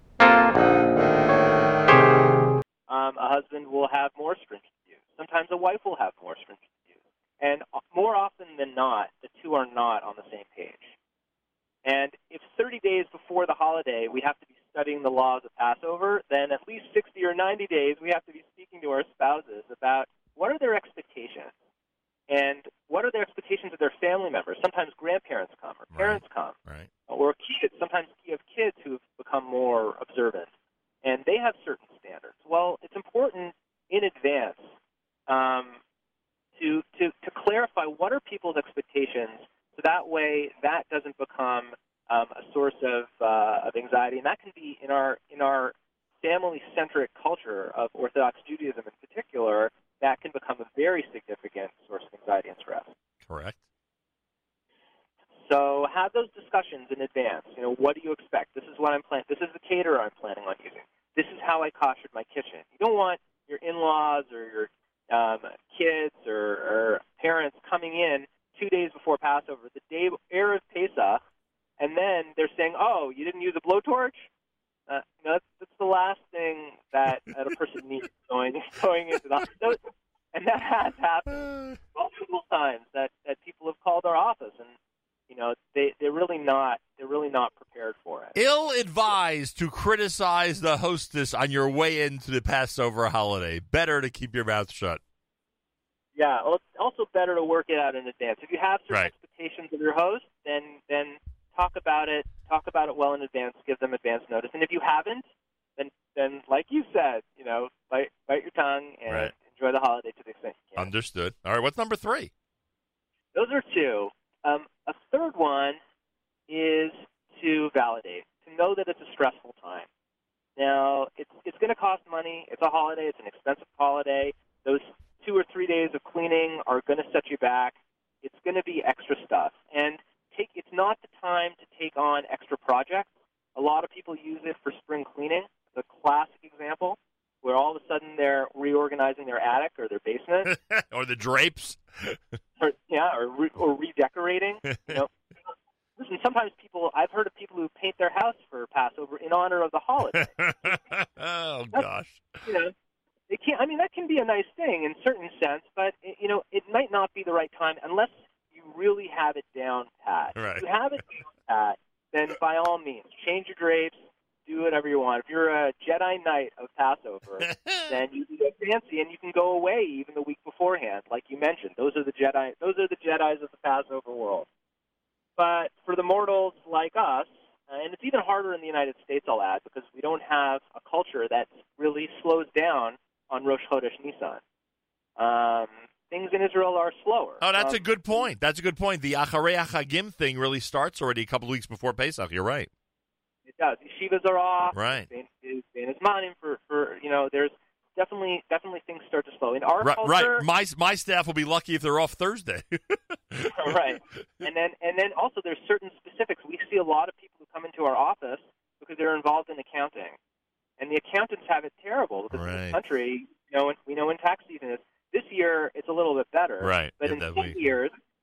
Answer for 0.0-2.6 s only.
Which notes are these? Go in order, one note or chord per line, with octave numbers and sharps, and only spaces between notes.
G2 C3 A#3 C4 F4 A4
A#1 D3 D#4 F#5
A2 D3 D#3
C#5
C3 G4 G#4 C5 C#5